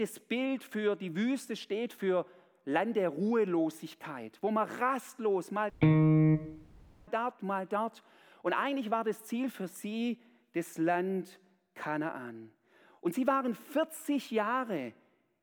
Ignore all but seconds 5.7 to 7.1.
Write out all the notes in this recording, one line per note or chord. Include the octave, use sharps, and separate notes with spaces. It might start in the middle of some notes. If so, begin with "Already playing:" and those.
D#3